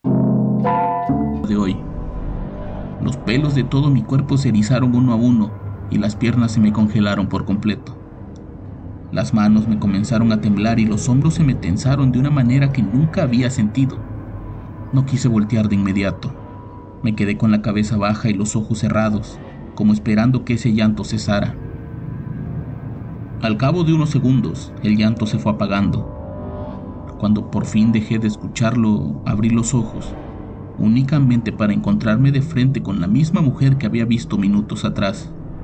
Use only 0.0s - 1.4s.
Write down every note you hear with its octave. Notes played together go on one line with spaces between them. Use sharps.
C3 F3 G#3 A#3 C4
B4 F5 A5 B5
D2